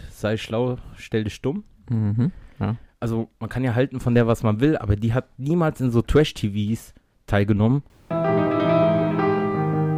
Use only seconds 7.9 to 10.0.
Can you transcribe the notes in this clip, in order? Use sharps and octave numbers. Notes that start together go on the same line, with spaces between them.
E3 E4
G#2 G4
D#4
E3 E4
D#4
E3 E4
G#2
G#2
E4
G#2 G4
G#2
D#3
D#3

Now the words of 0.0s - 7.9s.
sei schlau, stell dich stumm. Mhm. Also man kann ja halten von der, was man will, aber die hat niemals in so Trash-TVs teilgenommen.